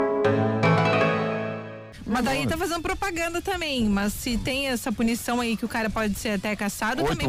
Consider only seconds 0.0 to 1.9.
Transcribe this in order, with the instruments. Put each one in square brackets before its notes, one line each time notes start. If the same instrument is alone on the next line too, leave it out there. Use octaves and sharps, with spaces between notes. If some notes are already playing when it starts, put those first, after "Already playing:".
Already playing: [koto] G#3 C#4 E4
A2
E3 A3
F#5
E5
D#5
A2 C#5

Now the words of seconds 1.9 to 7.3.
Mas daí tá fazendo propaganda também. Mas se tem essa punição aí que o cara pode ser até caçado, Oito também